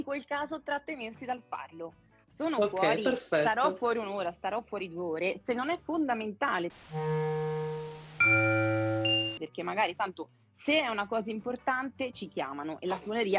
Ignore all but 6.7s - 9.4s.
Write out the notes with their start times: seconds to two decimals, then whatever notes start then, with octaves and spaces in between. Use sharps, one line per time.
6.90 D#3
8.20 A2 F6 D7
9.05 F7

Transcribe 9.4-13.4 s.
perché magari tanto se è una cosa importante ci chiamano e la suoneria